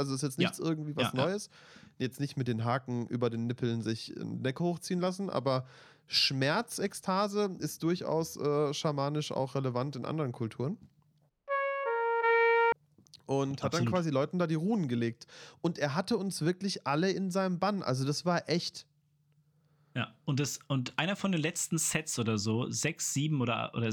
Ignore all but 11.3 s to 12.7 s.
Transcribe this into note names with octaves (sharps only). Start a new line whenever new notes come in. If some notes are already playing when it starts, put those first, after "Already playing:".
C#5
A#4
A#4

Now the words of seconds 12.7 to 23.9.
Und Absolut. hat dann quasi Leuten da die Runen gelegt. Und er hatte uns wirklich alle in seinem Bann. Also das war echt. Ja, und, das, und einer von den letzten Sets oder so, sechs, sieben oder, oder